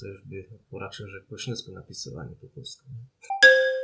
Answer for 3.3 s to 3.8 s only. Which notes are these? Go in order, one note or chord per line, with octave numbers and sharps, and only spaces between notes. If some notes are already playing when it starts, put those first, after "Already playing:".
Already playing: G5
C5 G#6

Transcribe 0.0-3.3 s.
to już by poraczył, że po śląsku nie po polsku.